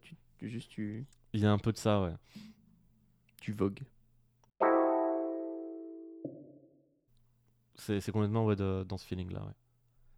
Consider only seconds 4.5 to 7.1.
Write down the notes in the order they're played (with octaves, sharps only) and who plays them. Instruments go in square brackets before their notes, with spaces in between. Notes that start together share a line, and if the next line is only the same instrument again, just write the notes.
[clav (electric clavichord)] E4 F#4 G4 A4 C5 D#5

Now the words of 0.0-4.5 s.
Tu, tu- juste tu, Il y a un peu de ça, ouais. tu vogues.